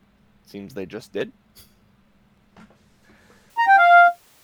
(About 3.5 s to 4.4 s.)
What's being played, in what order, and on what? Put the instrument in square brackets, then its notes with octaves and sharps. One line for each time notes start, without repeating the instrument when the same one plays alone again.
[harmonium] A#5
G5
F5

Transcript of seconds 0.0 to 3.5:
"Seems they just did."